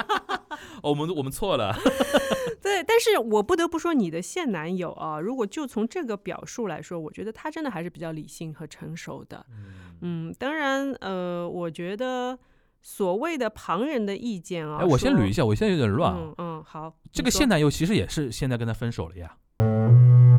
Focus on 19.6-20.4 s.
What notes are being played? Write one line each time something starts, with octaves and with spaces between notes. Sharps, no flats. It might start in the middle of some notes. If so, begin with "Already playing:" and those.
Already playing: A2
B2